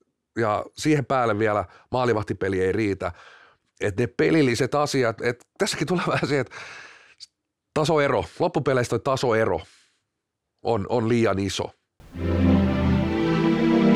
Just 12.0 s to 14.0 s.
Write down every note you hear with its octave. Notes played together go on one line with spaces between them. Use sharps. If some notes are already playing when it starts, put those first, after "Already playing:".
F2 E3 G3 C4
E2 C3 G3 D4
E3 A3 E4 G4
E3 G3 A#3 E4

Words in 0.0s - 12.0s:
ja siihen päälle vielä maalivahtipeli ei riitä. Että ne pelilliset asiat, että tässäkin tulee vähän se, että tasoero, loppupeleistä toi tasoero on, on liian iso.